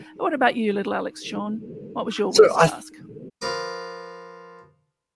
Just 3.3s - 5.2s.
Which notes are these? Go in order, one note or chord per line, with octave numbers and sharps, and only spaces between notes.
F3 A#4 B4 D6